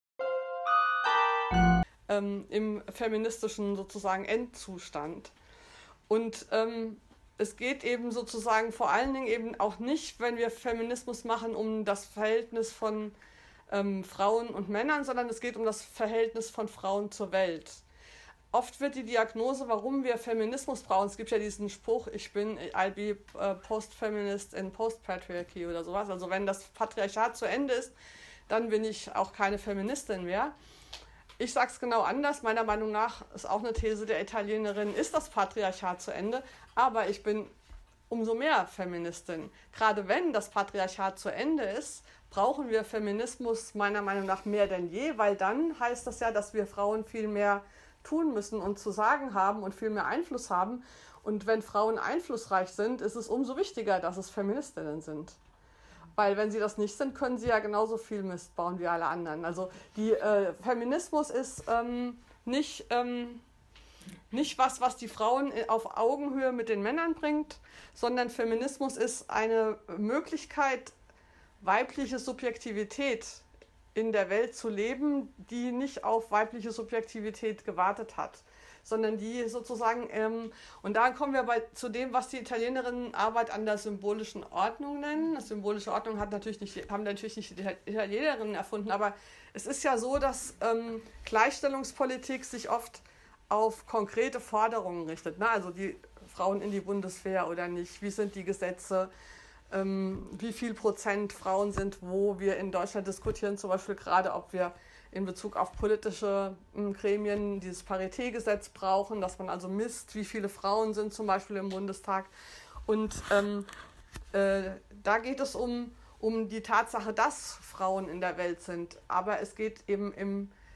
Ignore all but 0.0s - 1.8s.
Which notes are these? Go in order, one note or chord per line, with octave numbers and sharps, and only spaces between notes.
C5 F5
D6 D#6 F#6
A#4 G5 A5 B5 D6 G6
A1 F3 F#5 F#6